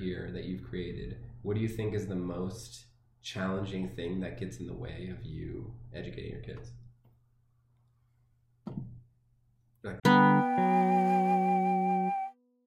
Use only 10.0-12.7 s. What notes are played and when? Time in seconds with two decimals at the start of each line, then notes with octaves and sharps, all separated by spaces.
10.05 D3 G3 B3 G5 A#5
10.58 F#3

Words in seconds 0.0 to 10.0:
here that you've created? What do you think is the most challenging thing that gets in the way of you educating your kids? Like